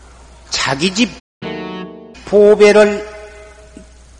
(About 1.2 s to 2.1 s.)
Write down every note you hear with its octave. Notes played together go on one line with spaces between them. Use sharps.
D#2 D#3 F#3 A3